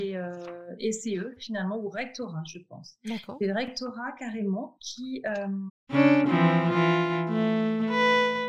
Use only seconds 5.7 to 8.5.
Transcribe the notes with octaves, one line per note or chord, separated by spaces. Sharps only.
C#3 C#4 D4
E3 F3 C4
E3 F4
A3
B4